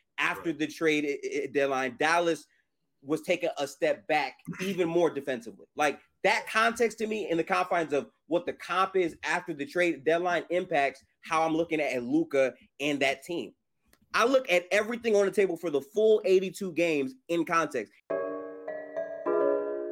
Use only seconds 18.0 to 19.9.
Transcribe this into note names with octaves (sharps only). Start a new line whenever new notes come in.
D4 G4 A#4 C#5 D5 E5
D#5 F5
D5 E5
D4 F4 G#4 B4 D#5
E5
C#5 D#5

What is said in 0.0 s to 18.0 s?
after right. the trade uh, uh, deadline. Dallas was taking a step back even more defensively. Like that context to me in the confines of what the comp is after the trade deadline impacts how I'm looking at Luka and that team. I look at everything on the table for the full 82 games in context.